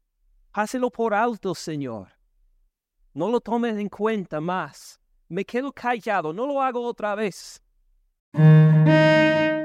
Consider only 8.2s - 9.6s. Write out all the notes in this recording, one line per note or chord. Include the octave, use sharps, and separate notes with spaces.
D#3
D#4